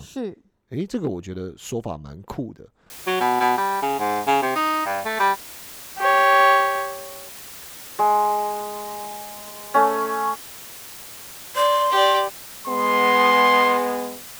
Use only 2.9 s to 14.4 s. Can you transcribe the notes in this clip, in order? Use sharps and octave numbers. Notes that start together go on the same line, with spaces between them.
F#3
B2
B2
G3
C#3
G#2
C#3
C3
D#4
G2
A3
G3
G4 C#5
G#3
A3 C#4
D5 C6
G4 D5
G#3 B3 C6